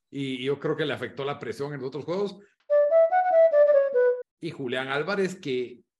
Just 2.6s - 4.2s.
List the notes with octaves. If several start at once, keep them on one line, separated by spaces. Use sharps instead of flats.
D5
E5
F#5
F#5
E5
D5
D5
C#5
B4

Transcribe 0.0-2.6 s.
y, y yo creo que le afectó la presión en los otros juegos.